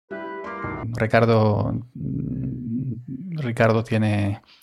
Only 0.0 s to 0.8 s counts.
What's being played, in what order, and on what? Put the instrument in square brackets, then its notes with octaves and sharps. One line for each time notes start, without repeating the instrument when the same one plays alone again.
[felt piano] G3 [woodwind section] E4 G4 B4
[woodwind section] G3 A3 A#3 [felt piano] C6 D6
[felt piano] B1 C7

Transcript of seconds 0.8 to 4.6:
Ricardo, Ricardo tiene